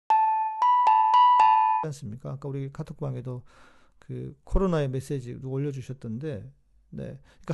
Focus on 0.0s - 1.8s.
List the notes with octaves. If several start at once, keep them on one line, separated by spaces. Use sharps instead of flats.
A5
B5
A5
B5
A5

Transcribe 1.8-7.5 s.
않습니까? 아까 우리 카톡방에도 그 코로나의 메시지 올려주셨던데 네. 그러니까